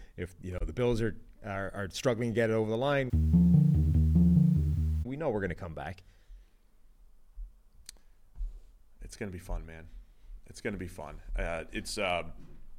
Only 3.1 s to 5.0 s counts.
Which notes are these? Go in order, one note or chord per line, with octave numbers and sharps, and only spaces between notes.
D#2
F3
D3
D#2
D#2
F3
D3
D#2
D#2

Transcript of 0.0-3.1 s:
if you know the Bills are are, are struggling to get it over the line,